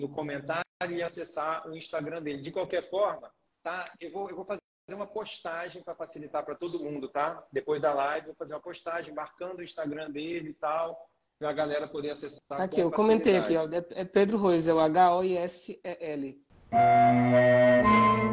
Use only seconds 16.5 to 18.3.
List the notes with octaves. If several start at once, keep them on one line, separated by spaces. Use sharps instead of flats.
B2 F5
D#5
A#1 A3 C6 C7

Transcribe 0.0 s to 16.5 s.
no comentário e acessar o Instagram dele. De qualquer forma, tá? Eu vou, eu vou fazer uma postagem para facilitar para todo mundo, tá? Depois da live, vou fazer uma postagem marcando o Instagram dele e tal para a galera poder acessar. Tá aqui, eu comentei aqui, ó, é, Pedro Rois, é o H-O-I-S-E-L,